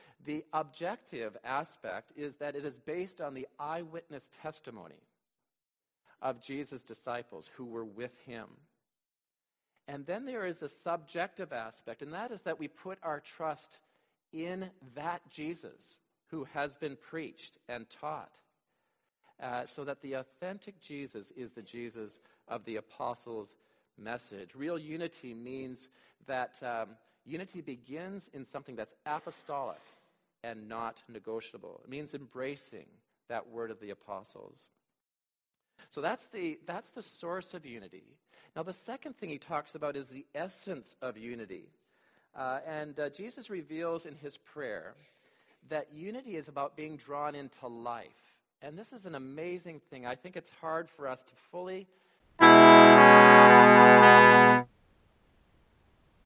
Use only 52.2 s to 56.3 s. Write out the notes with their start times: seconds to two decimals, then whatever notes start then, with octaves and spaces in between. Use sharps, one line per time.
52.41 B2 G#3 E4
52.94 C#4
53.48 B3
54.01 B3